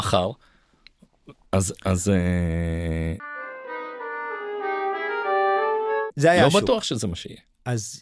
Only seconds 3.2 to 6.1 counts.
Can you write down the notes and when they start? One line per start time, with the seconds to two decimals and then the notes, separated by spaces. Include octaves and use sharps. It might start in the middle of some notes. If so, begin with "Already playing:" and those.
Already playing: D4
3.36 C5
3.67 D#4 B4
3.99 D4 A#4
4.31 G#4
4.62 D#4 G4
4.93 E4 G#4
5.09 A#4
5.25 G4 D5
5.57 A4
5.88 C#5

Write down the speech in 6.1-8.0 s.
זה היה לא השוק. בטוח שזה מה שיהיה. אז